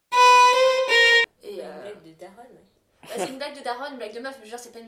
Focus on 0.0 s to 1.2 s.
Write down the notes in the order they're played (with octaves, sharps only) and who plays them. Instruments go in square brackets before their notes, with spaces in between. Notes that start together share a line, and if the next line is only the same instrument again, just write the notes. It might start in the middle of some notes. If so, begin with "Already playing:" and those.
[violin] B4
C5
A#4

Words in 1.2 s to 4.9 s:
Et Une euh, blague de Daron, ouais. bah, c'est une blague de daronne, une blague de meuf, mais genre c'est pas une